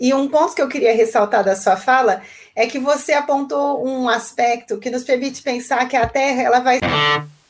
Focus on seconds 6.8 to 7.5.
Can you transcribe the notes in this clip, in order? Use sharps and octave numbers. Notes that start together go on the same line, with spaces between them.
F2
E2
D3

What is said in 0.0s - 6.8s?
E um ponto que eu queria ressaltar da sua fala é que você apontou um aspecto que nos permite pensar que a Terra ela vai